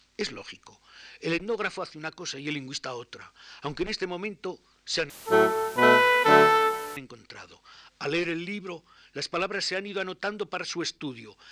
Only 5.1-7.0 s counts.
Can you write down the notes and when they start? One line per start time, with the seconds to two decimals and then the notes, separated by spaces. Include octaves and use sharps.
5.28 A2 F#3 A3 A4
5.77 B2 A3 B4
6.25 D3 F#3 A3 A4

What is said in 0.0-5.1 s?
Es lógico. El etnógrafo hace una cosa y el lingüista otra, aunque en este momento se han